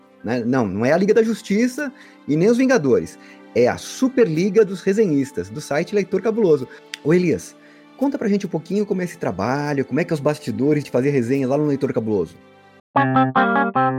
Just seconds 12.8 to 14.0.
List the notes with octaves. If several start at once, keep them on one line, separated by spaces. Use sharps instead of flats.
C3 C#4
C4
G3 A#3 C4
C#4
C3 C4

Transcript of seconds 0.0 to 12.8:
Né? Não, não é a Liga da Justiça e nem os Vingadores. É a Superliga dos Resenhistas, do site Leitor Cabuloso. Ô Elias, conta pra gente um pouquinho como é esse trabalho, como é que é os bastidores de fazer resenha lá no Leitor Cabuloso.